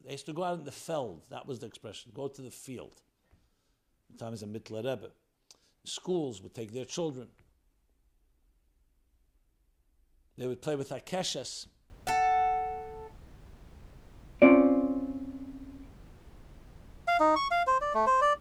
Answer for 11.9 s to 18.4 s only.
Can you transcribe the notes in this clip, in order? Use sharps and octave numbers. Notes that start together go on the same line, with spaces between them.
A4 F#5
C4 C#4 F4 D5
F5
D#4
C#6
F5
C5
D5
A3
C5
D5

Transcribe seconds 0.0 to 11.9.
They used to go out in the feld. That was the expression. Go to the field. Sometimes a Mittler Rebbe. Schools would take their children. They would play with akeshes.